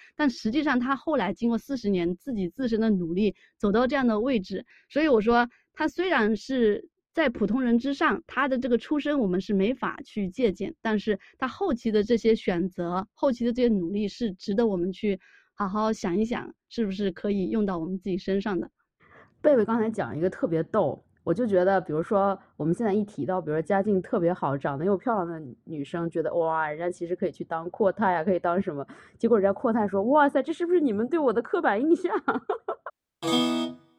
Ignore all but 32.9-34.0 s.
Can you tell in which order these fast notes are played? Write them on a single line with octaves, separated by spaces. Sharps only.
E3 D#4 B3